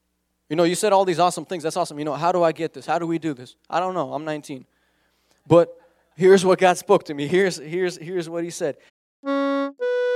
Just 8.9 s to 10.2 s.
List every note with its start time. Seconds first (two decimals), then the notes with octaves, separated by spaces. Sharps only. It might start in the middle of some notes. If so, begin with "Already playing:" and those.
9.26 C#4
9.81 B4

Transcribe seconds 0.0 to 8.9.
You know, you said all these awesome things. That's awesome. You know, how do I get this? How do we do this? I don't know. I'm 19. But here's what God spoke to me. Here's, here's, here's what He said.